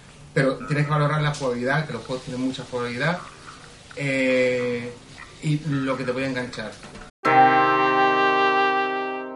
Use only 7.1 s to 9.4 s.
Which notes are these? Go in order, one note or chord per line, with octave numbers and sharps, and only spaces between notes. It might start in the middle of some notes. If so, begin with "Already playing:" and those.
C3 D#3 C4 G4